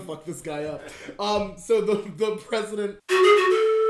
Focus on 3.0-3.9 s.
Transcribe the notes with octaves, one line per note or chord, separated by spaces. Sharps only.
F#4
G#4
F#4
A4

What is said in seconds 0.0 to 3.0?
fuck this guy up. Um, so the the president